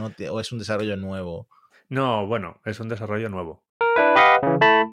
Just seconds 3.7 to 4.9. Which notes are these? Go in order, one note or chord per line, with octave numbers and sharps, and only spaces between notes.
A#4
D4 E4 B4
G4 B4 D#5 F5 F#5
C#3 E3
A3 E4 A5 B5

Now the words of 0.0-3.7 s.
o, es un desarrollo nuevo. No, bueno, es un desarrollo nuevo.